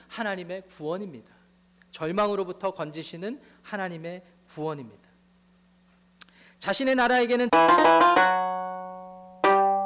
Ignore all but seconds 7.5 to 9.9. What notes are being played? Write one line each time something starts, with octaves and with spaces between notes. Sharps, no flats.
E3 E4
F3 F4
D#4
E3 E4
F3 F4
F#3 F#4
G3 G4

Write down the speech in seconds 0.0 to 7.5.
하나님의 구원입니다. 절망으로부터 건지시는 하나님의 구원입니다. 자신의 나라에게는